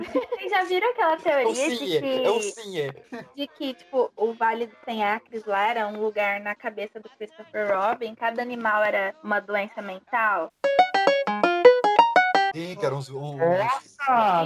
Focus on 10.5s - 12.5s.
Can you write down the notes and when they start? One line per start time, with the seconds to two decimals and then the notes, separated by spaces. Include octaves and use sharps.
10.64 C#5
10.79 F#5
10.94 G4
11.07 C#5
11.27 G#3
11.43 F4
11.65 B4
11.84 G#4
11.99 A#5
12.16 F#5
12.35 G4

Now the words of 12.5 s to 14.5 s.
Sim, que era uns. Um, Nossa!